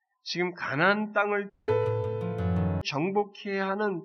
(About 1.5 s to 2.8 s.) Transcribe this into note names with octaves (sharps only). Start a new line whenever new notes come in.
A2 A4 B4
A2
A2
F3
F#2
D#3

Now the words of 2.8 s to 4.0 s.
정복해야 하는